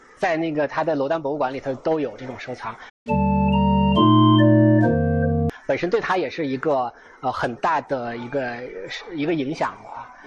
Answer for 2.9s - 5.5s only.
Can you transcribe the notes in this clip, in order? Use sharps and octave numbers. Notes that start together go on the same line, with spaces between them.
D#2 D3 G3 A5
A#5
A#2 A3 D#4 C6
D5
F2 D#3 A#3 C5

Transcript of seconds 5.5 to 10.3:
本身对他也是一个呃很大的一个一个影响啊。